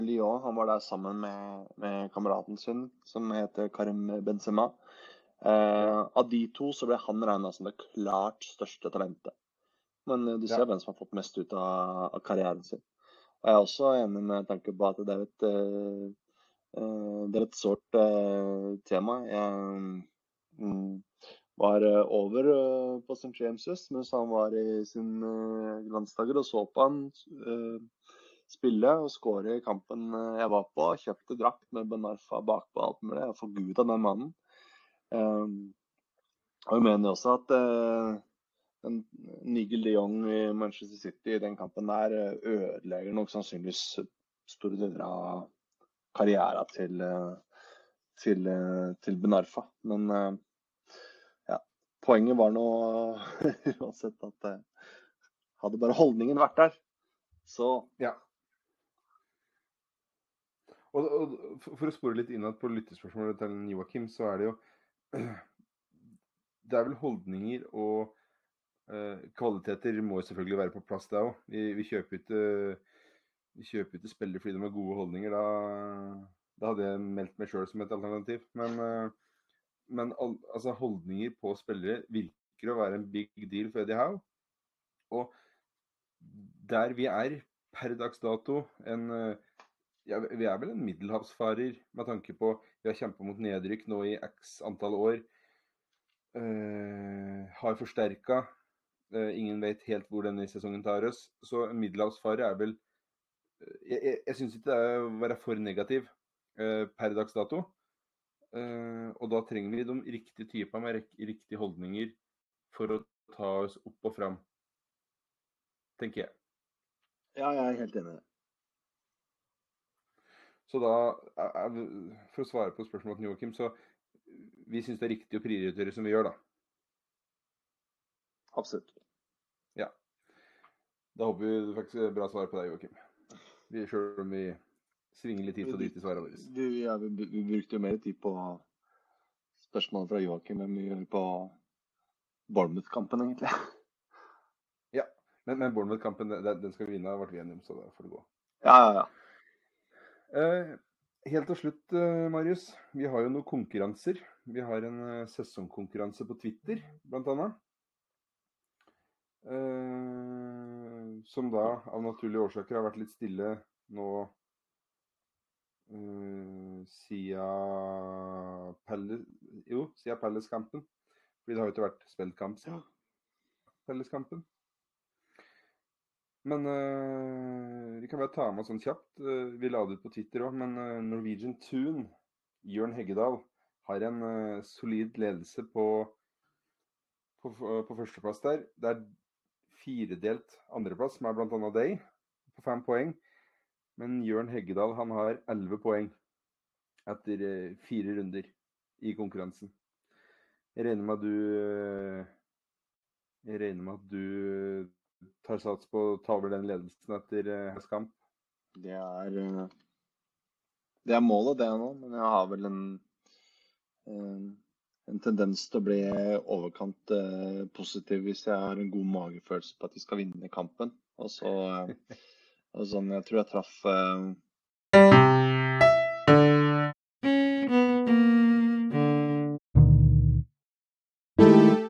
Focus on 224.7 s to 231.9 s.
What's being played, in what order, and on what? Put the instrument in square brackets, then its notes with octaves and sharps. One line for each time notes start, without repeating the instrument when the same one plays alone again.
[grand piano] G3
C3
E5
D3
[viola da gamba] C#4
B3
A#3
D3
[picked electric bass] C#2 A#2 D3 D#3
[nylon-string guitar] D#3 G#3 E4 [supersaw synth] A3 G4 A4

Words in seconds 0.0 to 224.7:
Lyon, han var der sammen med, med kameraten sin, som heter Karim Benzema. Eh, av de to så ble han regna som det klart største talentet. Men eh, du ser ja. hvem som har fått mest ut av, av, karrieren sin. Og Jeg er også enig med tanke på at det er et, uh, det er et sårt uh, tema. Jeg um, var over uh, på St. James' mens han var i sin glansdager og så på han spille og skåre i kampen jeg var på. Kjøpte drakt med Benarfa bakpå alt mulig. Jeg forguda den mannen. Um, og jeg mener også at den Nigel de Jong i Manchester City i den kampen der eh, ødelegger nok sannsynligvis store deler av karrieren til, eh, til, eh, til Benarfa. Men ja, poenget var nå uansett at eh, hadde bare holdningen vært der, så Ja. Og, og for å spore litt innad på lyttespørsmålet til Joakim, så er det jo Det er vel holdninger og eh, kvaliteter må jo selvfølgelig være på plass, det òg. Vi, vi kjøper ikke vi kjøper ikke spillere fordi de har gode holdninger. Da, da hadde jeg meldt meg sjøl som et alternativ. Men, eh, men al, altså, holdninger på spillere virker å være en big deal for Eddie Howe. Og der vi er per dags dato en eh, ja, Vi er vel en middelhavsfarer med tanke på vi har kjempa mot nedrykk nå i x antall år. Uh, har forsterka. Uh, ingen vet helt hvor denne sesongen tar oss. Så en middelhavsfarer er vel uh, Jeg, jeg, jeg syns ikke det er å være for negativ eh, per dags dato. Eh, og da trenger vi de riktige typer med riktige holdninger for å ta oss opp og fram. Tenker jeg. ja, jeg er helt enig i det. Så da, for å svare på spørsmålet til Joakim, så vi syns det er riktig å prioritere som vi gjør, da. Absolutt. Ja. Da håper vi du fikk bra svar på deg, Joakim. Vi- Selv om vi svinger litt hit og dit i svarene våre. Vi, ja, vi, vi brukte jo mer tid på spørsmålet fra Joakim enn vi gjør på Bournemouth-kampen, egentlig. Men, men Bournemouth-kampen, den, den skal vi vinne, ble vi enige om, så da får det gå. Ja, ja, ja. Eh, helt til slutt, eh, Marius. Vi har jo noen konkurranser. Vi har en eh, sesongkonkurranse på Twitter. Eh, som da av naturlige årsaker har vært litt stille nå siden Palace-kampen. Fordi det har jo ikke vært spilt kamp siden Palace-kampen. Men eh, vi kan bare ta med oss sånn kjapt. eh, vi la det ut på Twitter òg, men eh, Norwegian Tune, Jørn Heggedal, har en solid ledelse på, på, på førsteplass der. Det er firedelt andreplass, som er bl.a. deg, på fem poeng. Men Jørn Heggedal han har elleve poeng etter fire runder i konkurransen. Jeg regner med at du Jeg regner med at du tar sats på å ta over den ledelsen etter høstens kamp. Det er eh, Det er målet, det nå. Men jeg har vel en en, en tendens til å bli overkant eh, positiv hvis jeg har en god magefølelse på at de skal vinne kampen. Og så eh, og sånn, Jeg tror jeg traff eh,